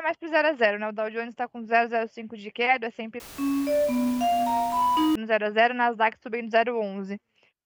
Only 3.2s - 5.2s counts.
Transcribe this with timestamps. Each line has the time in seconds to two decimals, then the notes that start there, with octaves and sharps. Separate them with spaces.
3.38 C#4
3.67 D5
3.89 B3
4.21 F5
4.46 A#5
4.72 B5
4.97 D#4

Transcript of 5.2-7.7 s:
no 0 a 0, Nasdaq subindo 0,11.